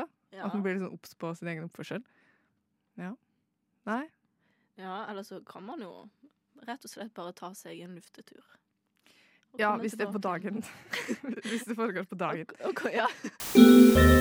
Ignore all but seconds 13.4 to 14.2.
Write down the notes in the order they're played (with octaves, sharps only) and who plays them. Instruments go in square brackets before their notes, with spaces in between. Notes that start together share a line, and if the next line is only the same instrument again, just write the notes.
[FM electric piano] A3 B3 G4
D#2 C5 D#5 E6 A6 A#6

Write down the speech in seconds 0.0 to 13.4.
da. Ja. At man blir litt sånn obs på sin egen oppførsel. Ja. Nei? Ja, eller så kan man jo rett og slett bare ta seg en luftetur. Ja, hvis det er på dagen. hvis det foregår på dagen. Okay, ja,